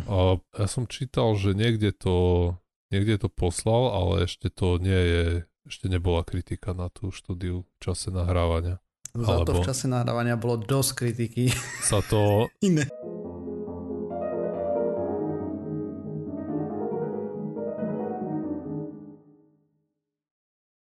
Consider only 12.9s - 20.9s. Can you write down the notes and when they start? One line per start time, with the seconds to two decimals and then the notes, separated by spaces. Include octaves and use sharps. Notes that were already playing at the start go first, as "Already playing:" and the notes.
Already playing: B4 D#5
13.02 F3 G#3
13.24 F2
13.45 F3 G#3
13.67 F2
13.88 F3 G#3
14.10 F2 D5 F5
14.21 B4 D#5
14.32 F3 A#4 D5
14.36 G#3
14.43 B4 D#5
14.53 F2 D5 F5
14.64 D5 F5
14.75 F3 A#4 D5
14.78 G#3
14.86 A#4 D5
14.96 F#2 F4 G#4
15.07 D#4 F#4
15.13 G#4
15.18 D#3 G#3 D#4 F#4
15.29 D#4
15.40 F#2
15.62 D#3 G#3
15.83 F#2
16.04 D#3 G#3
16.26 F#2 D4
16.37 D#4
16.48 D#3 D4 F4
16.52 G#3
16.59 D#4 F#4
16.70 G#2 F4 G#4
16.80 F#4 A#4
16.91 D#3 F#3 F#4 A#4
17.02 G#4 B4
17.13 G#2
17.35 D#3 F#3
17.56 G#2 A#4 D5
17.67 B4 D#5
17.78 D#3 B4 D#5
17.82 F#3
17.88 G#4 B4
17.99 G#2 F#4 A#4
18.10 D#4 F#4
18.21 D#3 F#3 D#4
18.32 D#4
18.43 F2 D4
18.64 D#3 G#3 D4